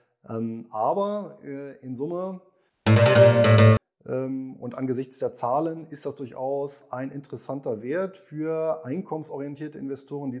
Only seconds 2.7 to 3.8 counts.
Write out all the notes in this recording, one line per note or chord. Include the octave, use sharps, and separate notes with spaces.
A2
A#2
C3
A#2
A2
A2